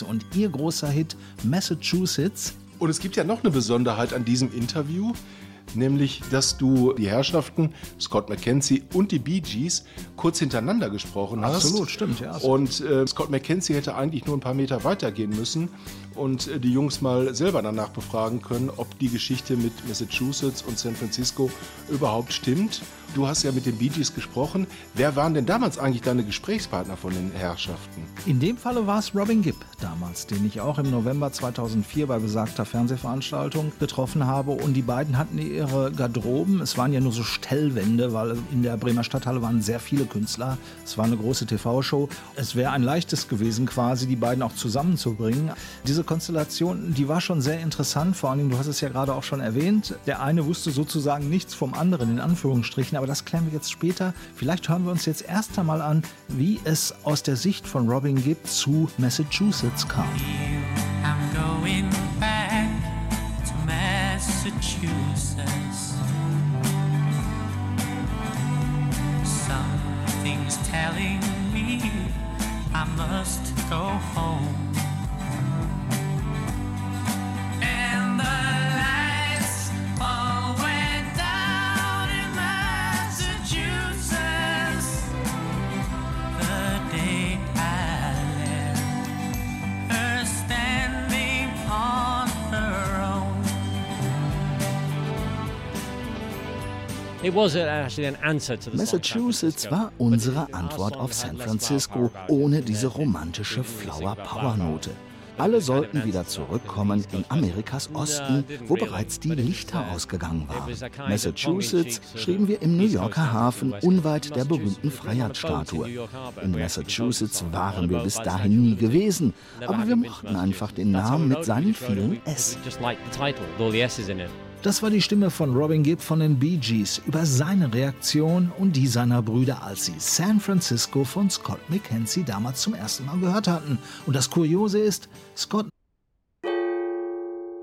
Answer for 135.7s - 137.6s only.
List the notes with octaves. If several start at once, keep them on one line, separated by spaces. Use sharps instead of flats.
F4 G#4 A4 C#5 G5